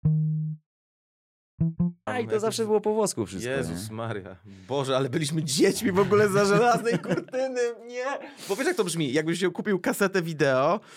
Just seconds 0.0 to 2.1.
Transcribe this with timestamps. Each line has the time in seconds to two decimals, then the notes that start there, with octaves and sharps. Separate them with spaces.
0.05 D#3
1.61 E3
1.80 F3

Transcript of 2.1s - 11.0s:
A, i to zawsze było po włosku wszystko. Jezus nie? Maria. Boże, ale byliśmy dziećmi w ogóle za żelaznej kurtyny. Nie. Bo wiesz jak to brzmi? Jakbyś się kupił kasetę wideo,